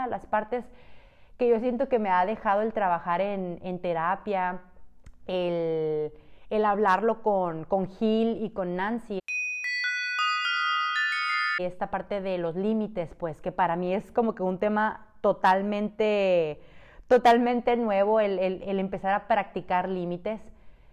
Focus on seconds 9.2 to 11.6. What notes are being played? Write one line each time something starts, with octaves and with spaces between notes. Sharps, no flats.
D#7
B6
F#6
D#6
F6
A6
C#7
C7